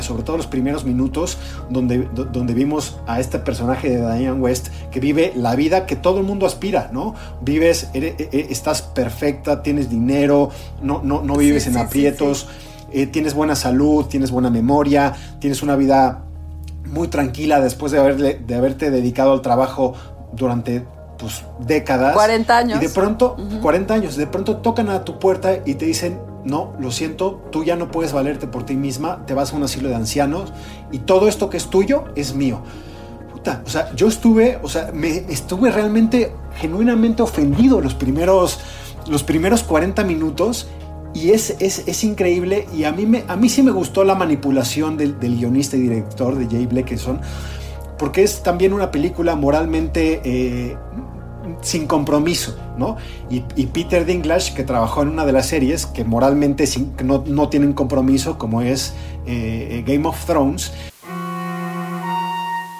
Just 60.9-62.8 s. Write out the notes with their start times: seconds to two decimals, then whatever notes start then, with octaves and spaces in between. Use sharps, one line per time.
61.02 F3 F#4
62.04 A#5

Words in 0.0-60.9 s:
sobre todo los primeros minutos donde, donde vimos a este personaje de Diane West que vive la vida que todo el mundo aspira, ¿no? Vives, e, e, estás perfecta, tienes dinero, no, no, no vives en aprietos. Eh, tienes buena salud, tienes buena memoria, tienes una vida muy tranquila después de, haberle, de haberte dedicado al trabajo durante pues, décadas. 40 años. Y de pronto, 40 años, de pronto tocan a tu puerta y te dicen, no, lo siento, tú ya no puedes valerte por ti misma, te vas a un asilo de ancianos y todo esto que es tuyo es mío. Puta, o sea, yo estuve, o sea, me estuve realmente, genuinamente ofendido los primeros, los primeros 40 minutos y es, es, increíble y a mí, me, a mí sí me gustó la manipulación del, guionista y director de Jay Blakeson, porque es también una película moralmente eh, sin compromiso, ¿no? Y, Peter Dinklage, que trabajó en una de las series que moralmente no, no, tienen compromiso, como es eh, Game of Thrones,